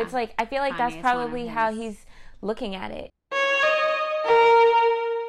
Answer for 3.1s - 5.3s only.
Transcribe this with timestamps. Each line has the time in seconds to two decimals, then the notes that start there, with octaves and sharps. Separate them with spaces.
3.33 C#5
3.63 D#5
4.25 A#4